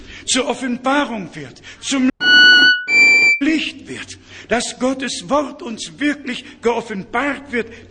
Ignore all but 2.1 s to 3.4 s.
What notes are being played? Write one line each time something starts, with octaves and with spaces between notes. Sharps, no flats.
F#6
D7